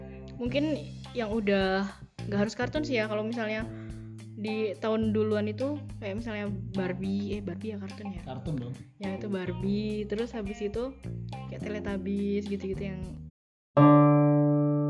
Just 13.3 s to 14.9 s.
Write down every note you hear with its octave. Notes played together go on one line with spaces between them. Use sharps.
D3